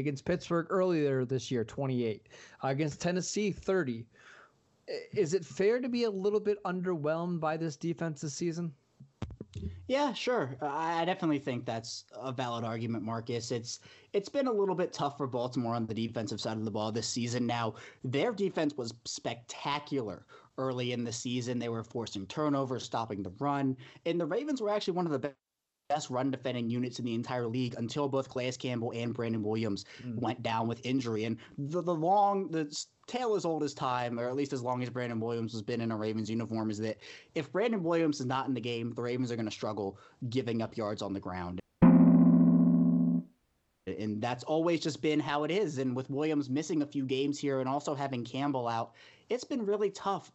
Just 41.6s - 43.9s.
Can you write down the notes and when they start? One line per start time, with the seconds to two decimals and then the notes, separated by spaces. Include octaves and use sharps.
41.82 F3 A3 B3 C4